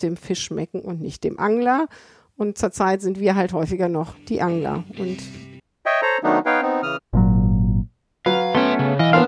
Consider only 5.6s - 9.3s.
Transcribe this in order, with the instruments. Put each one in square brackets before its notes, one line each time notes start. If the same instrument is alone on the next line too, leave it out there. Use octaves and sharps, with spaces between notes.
[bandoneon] C#5 D#5 E5 G5
A4 C5 C#5 A#5
D#3 F#3 A3 B3 D4 D#4
B3 D#4 B4 C#5 F5 G5
B3 C4 D#4
C#3 E3 D#6 F6
[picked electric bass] G#1 A#2 F#3
[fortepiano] F#3 [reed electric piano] B4 [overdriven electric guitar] F5
[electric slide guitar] A3 B3 C#4 [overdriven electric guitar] E5 C6
[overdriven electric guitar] C#3
[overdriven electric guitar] B1 D#5 [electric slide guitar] E3 [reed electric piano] F5
[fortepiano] A#3 B3 [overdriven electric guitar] D4 [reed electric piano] F5 C6 F6